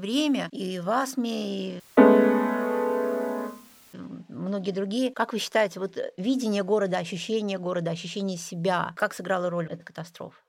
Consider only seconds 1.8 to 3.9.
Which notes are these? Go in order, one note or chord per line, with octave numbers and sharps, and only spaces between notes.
G#3 A3 B3 C#4